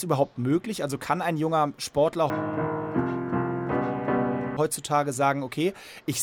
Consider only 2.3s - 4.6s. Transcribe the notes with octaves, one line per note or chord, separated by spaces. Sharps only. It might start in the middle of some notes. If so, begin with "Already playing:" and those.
Already playing: A#1 G#2 D#3
A#1 G#2 D#3
C2 C3 F3
C2 C3 F3
C#2 B2 G3 B3
C#2 B2 G3 B3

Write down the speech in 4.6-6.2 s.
heutzutage sagen, okay, ich